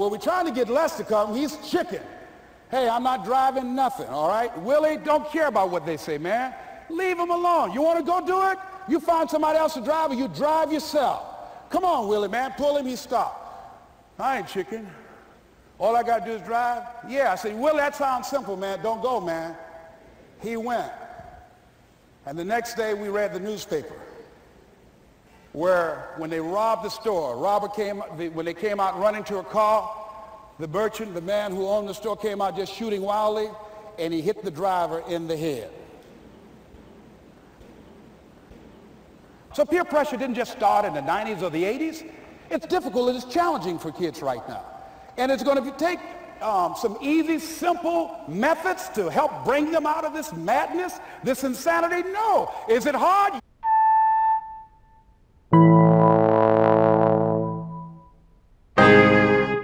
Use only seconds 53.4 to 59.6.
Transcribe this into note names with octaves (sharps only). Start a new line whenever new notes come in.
A5
A2 E3 B5
C2 G#2 D#3 G#4 C5 D#5 G5